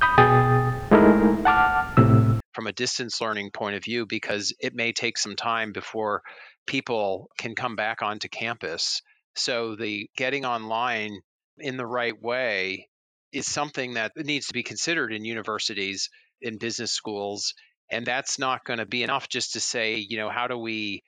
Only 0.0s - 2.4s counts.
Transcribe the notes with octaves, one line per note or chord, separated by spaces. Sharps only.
B5 D#6 G6
B2 G#4 G5 D#6 A6
G#3 A3 D#4 E4 G#4 A#4
F#5 A5 D6 F6
A2 C3 E6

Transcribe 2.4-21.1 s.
from a distance learning point of view because it may take some time before people can come back onto campus so the getting online in the right way is something that needs to be considered in universities, in business schools. And that's not going to be enough just to say, you know, how do we